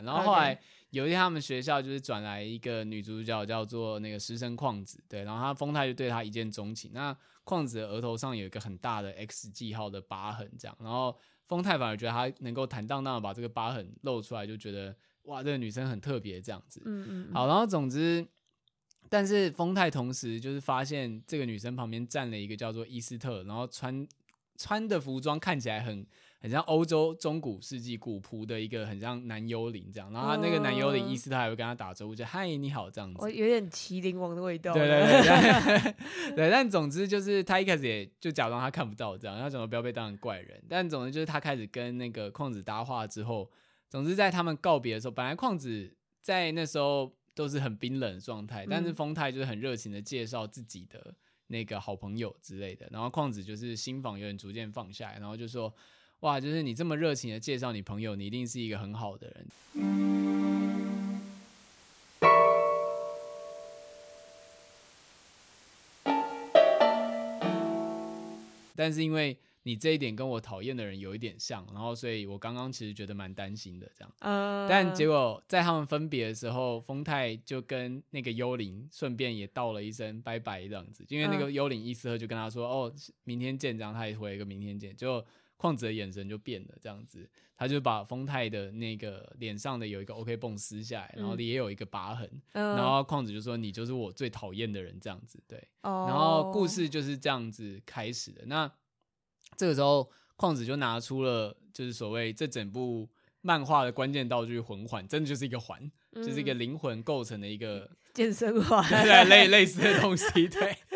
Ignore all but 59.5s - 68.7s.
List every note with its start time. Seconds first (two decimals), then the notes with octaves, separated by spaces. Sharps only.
59.74 G3 A#3 D4
62.22 A#4 D5 E5 B5 C#6
66.06 C#4 A#4 A5
66.55 F#4 G4 C#5 D#5 E5
66.80 A#3 D5 E5 A5
67.41 E3 F#3 A3 E4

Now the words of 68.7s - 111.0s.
但是因为你这一点跟我讨厌的人有一点像，然后所以我刚刚其实觉得蛮担心的这样。呃。但结果在他们分别的时候，丰太就跟那个幽灵顺便也道了一声拜拜这样子，因为那个幽灵伊斯特就跟他说：“哦，明天见。”这样他也回了一个明天见。就。旷子的眼神就变了，这样子，他就把丰太的那个脸上的有一个 OK 绷撕下来，然后也有一个疤痕，嗯、然后矿子就说：“你就是我最讨厌的人。”这样子，对，哦、然后故事就是这样子开始的。那这个时候，矿子就拿出了就是所谓这整部漫画的关键道具魂环，真的就是一个环，嗯、就是一个灵魂构成的一个 健身环， 对，类类似的东西，对。